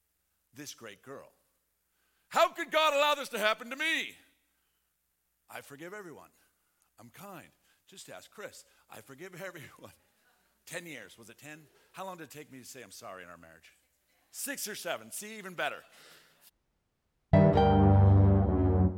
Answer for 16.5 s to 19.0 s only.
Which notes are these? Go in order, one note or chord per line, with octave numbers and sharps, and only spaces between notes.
G2 D#3 G3 E5
D2 A#4 G5
F#2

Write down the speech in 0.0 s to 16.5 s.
this great girl. How could God allow this to happen to me? I forgive everyone. I'm kind. Just ask Chris. I forgive everyone. 10 years. Was it 10? How long did it take me to say I'm sorry in our marriage? Six or seven. See, even better.